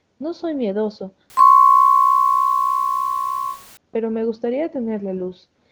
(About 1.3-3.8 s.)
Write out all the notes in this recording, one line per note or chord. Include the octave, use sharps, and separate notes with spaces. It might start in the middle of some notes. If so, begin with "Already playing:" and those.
C6 C#6